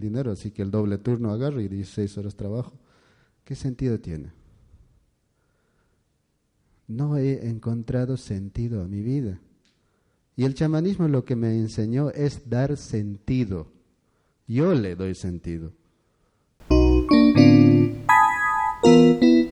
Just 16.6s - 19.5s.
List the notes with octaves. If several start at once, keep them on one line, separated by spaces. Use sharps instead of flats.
B1 D#4 F#4
A#3 D4 C#6
A2 D3 B3 C4 D4 F4
G#5 A5 B5 D#6 G#6 B6
E3 B3 F4 A#4
B3 E4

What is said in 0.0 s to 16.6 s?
dinero, así que el doble turno agarro y 16 horas trabajo. ¿Qué sentido tiene? No he encontrado sentido a mi vida. Y el chamanismo lo que me enseñó es dar sentido. Yo le doy sentido.